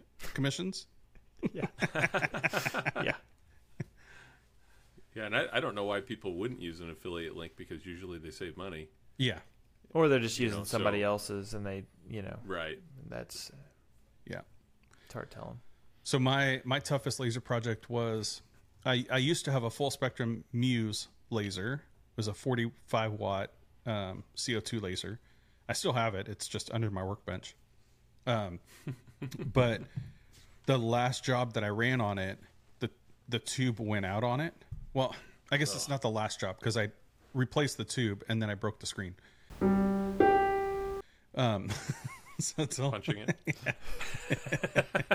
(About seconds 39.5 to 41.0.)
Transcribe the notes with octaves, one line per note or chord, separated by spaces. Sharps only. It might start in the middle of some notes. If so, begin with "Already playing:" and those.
G3
G4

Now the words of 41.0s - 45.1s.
Um, so it's all, Punching it.